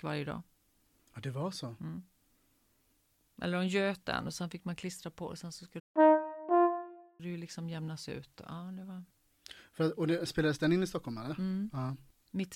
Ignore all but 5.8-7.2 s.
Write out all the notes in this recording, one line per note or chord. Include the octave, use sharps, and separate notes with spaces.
D#4
F4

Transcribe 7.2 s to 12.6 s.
det ju liksom jämnas ut. Ja, det var För, och det, spelades den in i Stockholm eller? mm. Ja. Mitt